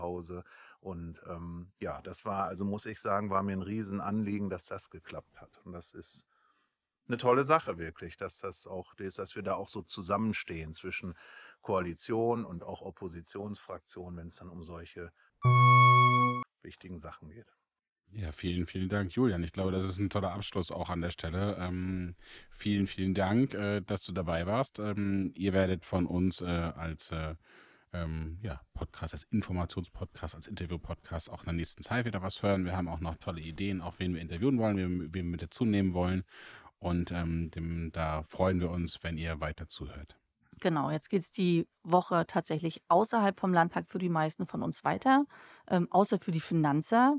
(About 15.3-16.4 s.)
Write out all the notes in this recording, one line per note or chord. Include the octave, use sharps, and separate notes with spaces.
B2 C#6